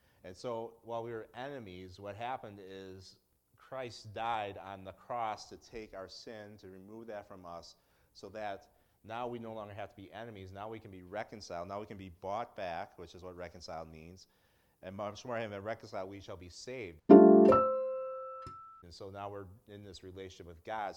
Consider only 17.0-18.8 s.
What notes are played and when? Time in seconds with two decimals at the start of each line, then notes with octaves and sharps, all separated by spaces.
17.09 G3 A3 D4 F4 G4
17.48 C5 E6